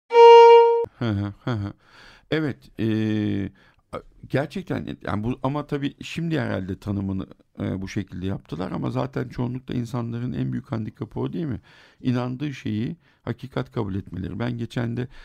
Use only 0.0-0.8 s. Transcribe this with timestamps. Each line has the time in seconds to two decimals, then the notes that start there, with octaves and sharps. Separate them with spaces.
0.12 A#4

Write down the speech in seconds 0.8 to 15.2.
Ha, ha, ha. Evet. E, gerçekten yani bu ama tabii şimdi herhalde tanımını e, bu şekilde yaptılar ama zaten çoğunlukla insanların en büyük handikapı o değil mi? İnandığı şeyi hakikat kabul etmeleri. Ben geçen de